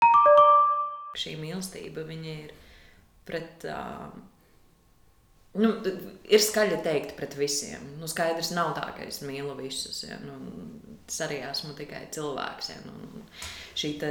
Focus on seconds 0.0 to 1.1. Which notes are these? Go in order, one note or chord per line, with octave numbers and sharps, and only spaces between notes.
A#5
D6
D5
D6